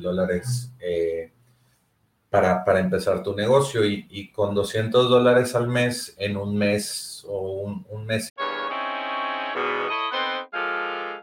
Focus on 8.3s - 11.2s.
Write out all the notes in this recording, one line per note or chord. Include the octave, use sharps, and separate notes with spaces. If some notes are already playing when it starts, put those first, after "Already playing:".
E2 G2 A#2 C#5
C4 C#4 D#4 E4 G#4 C#5
E2 G#2 B2
E4 A4 C#5 D#5
B3 C4 D#4 A4 B4 C5
F3 G#3 G4 A4 A#4 F5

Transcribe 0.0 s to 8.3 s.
dólares eh, para, para, empezar tu negocio y, con 200 dólares al mes en un mes o un, mes